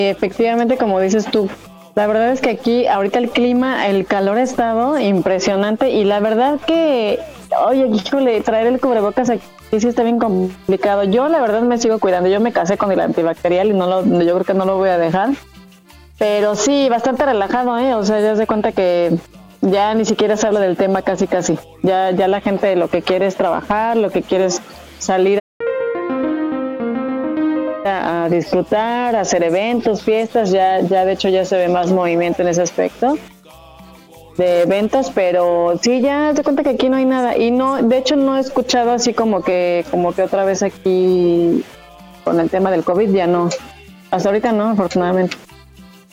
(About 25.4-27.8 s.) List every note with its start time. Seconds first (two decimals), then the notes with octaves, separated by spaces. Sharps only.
25.60 A#4
25.67 C5
25.80 A#4
25.95 F4
26.09 C4
26.23 D#4
26.52 C4
26.80 A#3
26.95 C4
27.08 C4
27.24 D#4
27.37 D#4
27.56 C5
27.67 D#5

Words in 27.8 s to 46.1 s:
a, a disfrutar, hacer eventos, fiestas. Ya, ya de hecho ya se ve más movimiento en ese aspecto de eventos, pero sí, ya te cuenta que aquí no hay nada. Y no, de hecho no he escuchado así como que, como que otra vez aquí con el tema del COVID, ya no. Hasta ahorita no, afortunadamente.